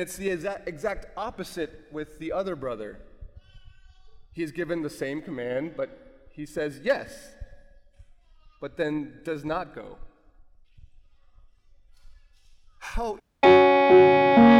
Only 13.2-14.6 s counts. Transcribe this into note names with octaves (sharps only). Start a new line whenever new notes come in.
C#4 F#4
F#4
A#3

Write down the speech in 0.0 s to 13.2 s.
it's the exact, opposite with the other brother. He is given the same command, but he says yes, but then does not go. How